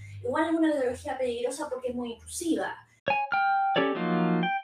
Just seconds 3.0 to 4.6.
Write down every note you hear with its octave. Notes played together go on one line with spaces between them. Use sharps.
C#5 G#5
G5 F6
C#4 G4 A4 C#5 D5
F3 F#3 A#3 D#4 F4
G5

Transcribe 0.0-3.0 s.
igual es una ideología peligrosa porque es muy inclusiva.